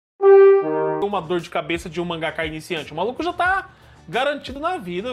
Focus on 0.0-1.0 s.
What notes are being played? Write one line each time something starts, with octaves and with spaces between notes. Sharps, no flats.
G4
D#3